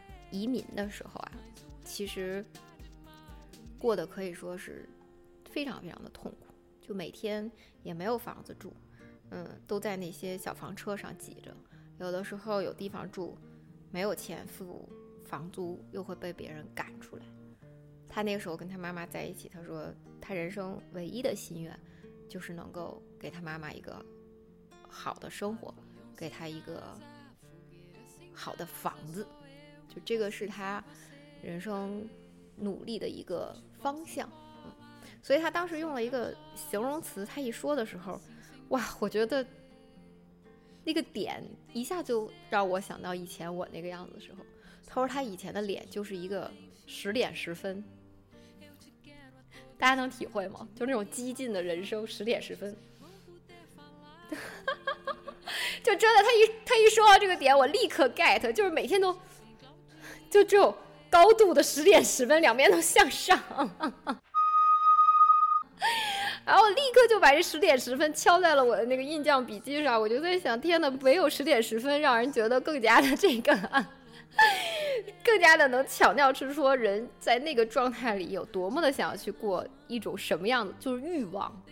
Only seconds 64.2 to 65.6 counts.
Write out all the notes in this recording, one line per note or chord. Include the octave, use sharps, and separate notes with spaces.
D#6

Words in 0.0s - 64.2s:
移民的时候啊，其实。过得可以说是非常非常的痛苦，就每天也没有房子住，嗯，都在那些小房车上挤着。有的时候有地方住，没有钱付房租，又会被别人赶出来。他那个时候跟他妈妈在一起，他说他人生唯一的心愿就是能够给他妈妈一个好的生活，给他一个好的房子，就这个是他人生。努力的一个方向，嗯，所以他当时用了一个形容词，他一说的时候，哇，我觉得那个点一下就让我想到以前我那个样子的时候。他说他以前的脸就是一个十点十分，大家能体会吗？就那种激进的人生，十点十分，就真的，他一他一说到这个点，我立刻 get，就是每天都 就只有。高度的十点十分，两边都向上，